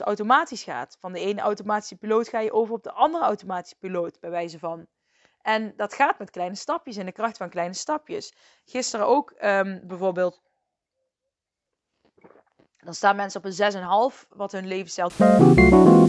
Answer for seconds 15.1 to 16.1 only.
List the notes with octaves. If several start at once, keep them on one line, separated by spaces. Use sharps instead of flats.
G3 A3 C5 D#5 F5
C#3 E3 B3 F#4 G4
C2 F#3 A3 F4 F#4 C7
F#3 D4 E4 F#4
E3 G#3 A#3 C4 F4 F#4